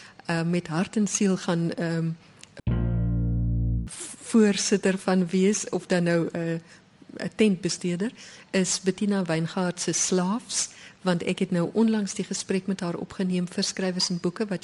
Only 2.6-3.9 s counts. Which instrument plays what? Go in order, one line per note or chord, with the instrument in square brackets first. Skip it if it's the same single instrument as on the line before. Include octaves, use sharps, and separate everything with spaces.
[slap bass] A#1 F3